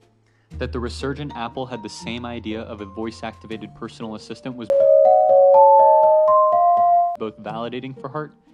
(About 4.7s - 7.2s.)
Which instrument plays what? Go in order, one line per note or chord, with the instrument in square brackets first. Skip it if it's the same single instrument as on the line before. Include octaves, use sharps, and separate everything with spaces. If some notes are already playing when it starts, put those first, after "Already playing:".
Already playing: [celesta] C#5
D#5
F#5
C#5
A5
D#5
D#5
C6
F5
F5